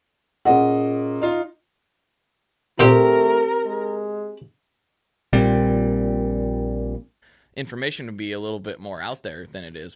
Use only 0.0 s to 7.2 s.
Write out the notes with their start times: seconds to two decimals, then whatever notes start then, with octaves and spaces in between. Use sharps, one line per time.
0.45 A#2 C#4 G#4 D#5 F#5
1.22 D#4 F4
2.79 A#2 A3 C4 G4 A#4
3.66 G#3
5.33 A#1 A#2 G3 C4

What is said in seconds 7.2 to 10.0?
information would be a little bit more out there than it is.